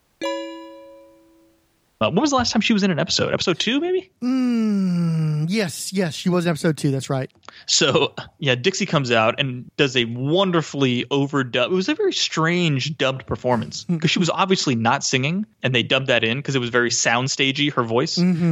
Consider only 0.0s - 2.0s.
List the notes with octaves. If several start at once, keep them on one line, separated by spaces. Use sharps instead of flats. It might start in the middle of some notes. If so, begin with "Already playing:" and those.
E4 C#5 B5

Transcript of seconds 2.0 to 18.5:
Uh, when was the last time she was in an episode? Episode two, maybe. Mm, yes, yes, she was in episode two. That's right. So yeah, Dixie comes out and does a wonderfully overdub. It was a very strange dubbed performance because she was obviously not singing, and they dubbed that in because it was very soundstagey her voice.